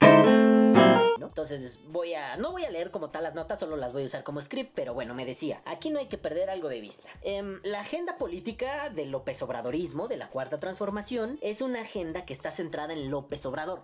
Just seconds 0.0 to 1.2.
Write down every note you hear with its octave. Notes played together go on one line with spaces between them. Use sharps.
D3 G#3 D#4 E4 C5
A3 C4
A#2 F#3 G3 C4 E4
A#4